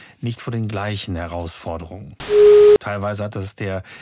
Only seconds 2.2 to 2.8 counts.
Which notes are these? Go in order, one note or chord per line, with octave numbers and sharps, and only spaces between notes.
G#4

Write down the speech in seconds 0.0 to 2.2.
nicht vor den gleichen Herausforderungen.